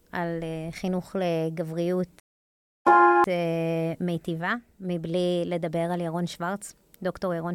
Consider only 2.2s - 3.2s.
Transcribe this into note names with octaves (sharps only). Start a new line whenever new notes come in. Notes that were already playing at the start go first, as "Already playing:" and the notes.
F4 G#5 C6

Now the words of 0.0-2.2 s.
על uh, חינוך לגבריות